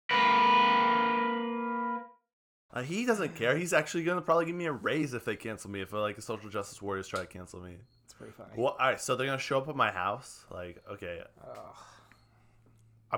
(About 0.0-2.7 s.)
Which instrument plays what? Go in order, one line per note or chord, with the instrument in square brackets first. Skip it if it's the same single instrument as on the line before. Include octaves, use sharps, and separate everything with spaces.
[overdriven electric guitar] A#3 B4